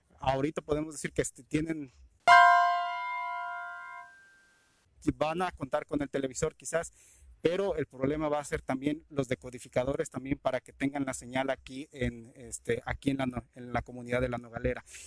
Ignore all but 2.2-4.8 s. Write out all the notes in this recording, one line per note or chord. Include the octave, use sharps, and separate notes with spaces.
F5 B5 C6 G6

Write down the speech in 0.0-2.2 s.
ahorita podemos decir que este, tienen,